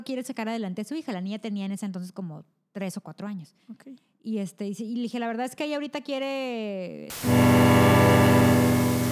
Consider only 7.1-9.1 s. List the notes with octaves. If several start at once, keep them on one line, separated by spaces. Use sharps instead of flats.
E2 G2 B2